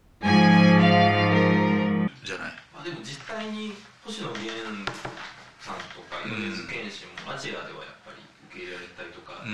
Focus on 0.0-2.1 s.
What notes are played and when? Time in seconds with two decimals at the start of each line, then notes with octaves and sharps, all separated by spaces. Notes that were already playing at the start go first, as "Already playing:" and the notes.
0.23 G#2 F3 G#5
0.79 F5
1.34 A#4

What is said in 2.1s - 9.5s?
じゃない？まあ、でも実際に星野源さんとか米津玄師もアジアではやっぱり受け入れられたりとか、うん。